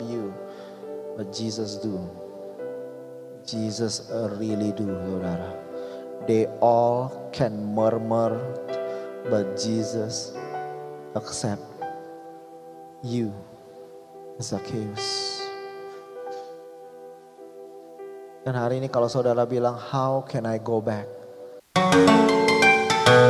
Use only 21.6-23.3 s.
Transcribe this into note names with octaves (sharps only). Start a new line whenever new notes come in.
F#3
F#2
A3
C6
C6
G5
A4
B2